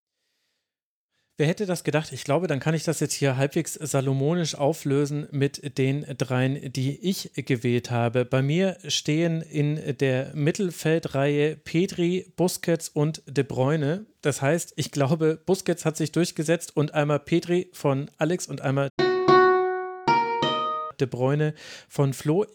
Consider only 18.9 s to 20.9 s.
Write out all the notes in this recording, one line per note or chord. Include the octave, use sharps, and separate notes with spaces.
F#4
F#4
A#4
D#5